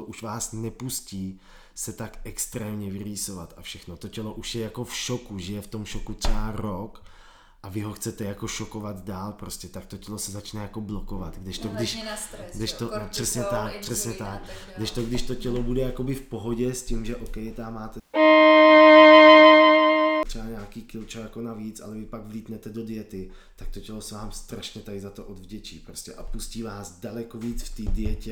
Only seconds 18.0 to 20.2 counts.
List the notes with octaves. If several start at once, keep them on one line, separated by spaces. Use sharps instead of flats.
D#4 C6